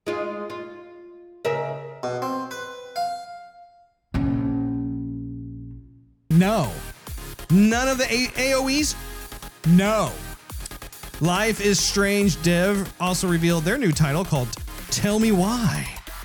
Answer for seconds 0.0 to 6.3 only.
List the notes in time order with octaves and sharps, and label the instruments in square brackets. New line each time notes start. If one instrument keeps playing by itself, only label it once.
[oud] G#3 F4
F4
C#3 A#4 E5
[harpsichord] B2
C4
B4
F5
[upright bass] A#1 C#4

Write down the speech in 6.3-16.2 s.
No. None of the A- AoEs? No. Life is Strange Dev also revealed their new title called Tell Me Why.